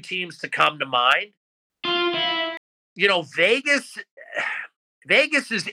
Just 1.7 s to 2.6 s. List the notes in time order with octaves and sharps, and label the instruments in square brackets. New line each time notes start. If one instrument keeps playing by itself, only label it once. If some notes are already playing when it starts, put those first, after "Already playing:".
[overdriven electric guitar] F4 [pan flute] F5
[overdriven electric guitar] E4 [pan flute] F5
[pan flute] E5